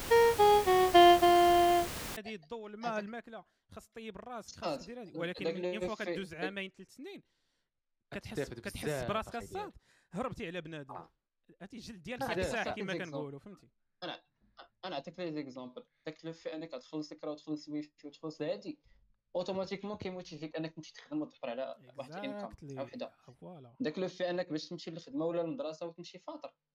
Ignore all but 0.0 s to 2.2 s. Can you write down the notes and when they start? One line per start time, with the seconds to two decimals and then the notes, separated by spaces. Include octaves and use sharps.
0.11 A#4
0.39 G#4
0.67 F#4
0.94 F4
1.22 F4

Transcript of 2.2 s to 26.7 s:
هذه الضوء الماء الماكلة خاص طيب راسك خاص دير هذه. ولكن اون فوا كدوز عامين ثلاث سنين كتحس كتحس براسك الصاد هربتي على بنادم. هاتي الجلد ديالك كتساح كما كنقولوا فهمتي؟ أنا أنا نعطيك لي زيكزامبل داك لو في أنك تخلص لك وتخلص ويفي وتخلص هادي اوتوماتيكمون كيموتيفيك أنك تمشي تخدم وتدخل على واحد الإنكم وحدة. داك لو في أنك باش تمشي للخدمة ولا للمدرسة وتمشي فاطر.